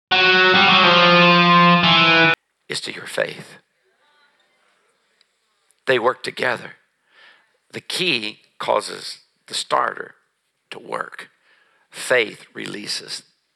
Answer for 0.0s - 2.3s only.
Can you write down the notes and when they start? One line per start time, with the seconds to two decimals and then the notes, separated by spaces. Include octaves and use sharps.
0.12 F#3
0.54 G3
0.69 F#3
0.83 F3
1.84 E3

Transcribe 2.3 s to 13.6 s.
is to your faith. They work together. The key causes the starter to work. Faith releases